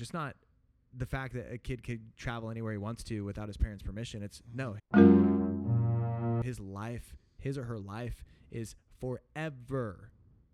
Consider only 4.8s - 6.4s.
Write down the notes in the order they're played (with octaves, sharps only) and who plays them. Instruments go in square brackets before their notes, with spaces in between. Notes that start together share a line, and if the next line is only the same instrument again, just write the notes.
[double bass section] F#2 [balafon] G#3 C#4 F4 A#4
[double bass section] A#2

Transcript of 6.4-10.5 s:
his life, his or her life is forever